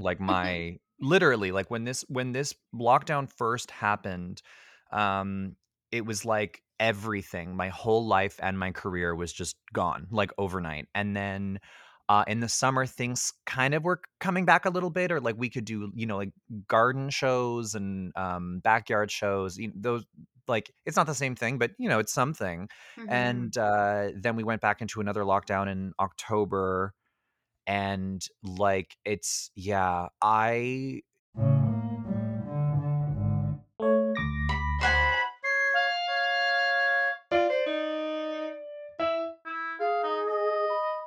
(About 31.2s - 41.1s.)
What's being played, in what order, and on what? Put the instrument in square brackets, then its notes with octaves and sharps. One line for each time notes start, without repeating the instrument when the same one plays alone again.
[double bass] A2 C#3
A#3
A2 G3
D3
D3
G#1 D3
[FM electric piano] A3 C#5
D2 D6 A#6
[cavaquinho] B5
[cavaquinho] C5 F#5 G#5 [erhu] B5
[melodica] C#5 [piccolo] C7
[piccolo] F5
[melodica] C#5
[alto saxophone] F4 [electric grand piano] D5
[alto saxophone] C5
D#4
[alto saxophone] E4 [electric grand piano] E5
[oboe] E4
[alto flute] G#4 [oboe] F5
[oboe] D#4
D#5
[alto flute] B5